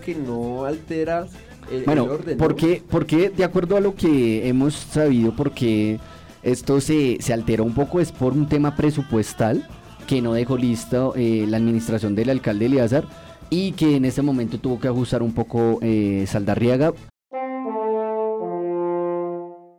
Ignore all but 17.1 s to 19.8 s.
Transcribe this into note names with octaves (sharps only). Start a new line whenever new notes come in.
C4
A3
F3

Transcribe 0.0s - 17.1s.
que no altera el, bueno, orden. ¿por qué, porque de acuerdo a lo que hemos sabido, porque esto se, se alteró un poco es por un tema presupuestal que no dejó listo eh, la administración del alcalde Eleazar y que en este momento tuvo que ajustar un poco eh, Saldarriaga.